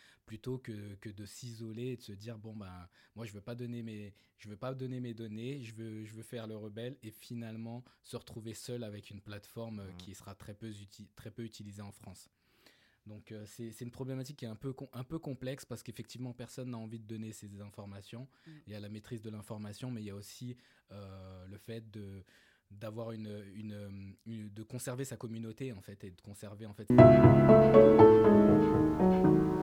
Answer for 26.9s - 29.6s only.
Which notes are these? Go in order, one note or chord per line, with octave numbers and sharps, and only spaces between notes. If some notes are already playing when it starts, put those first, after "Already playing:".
Already playing: B2
C#2 E5
C#2
A3 E5
A3 C#5
A2 A4
G#3
D#2
D#2
F#3
G#1